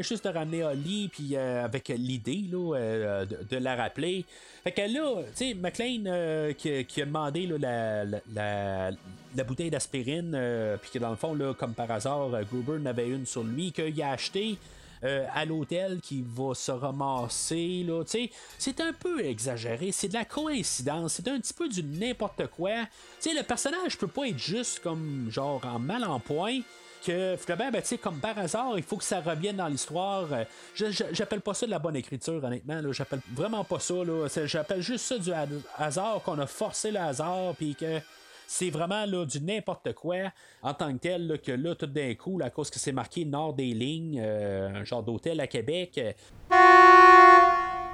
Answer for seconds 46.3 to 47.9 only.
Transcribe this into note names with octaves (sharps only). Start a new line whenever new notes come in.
F4 F#4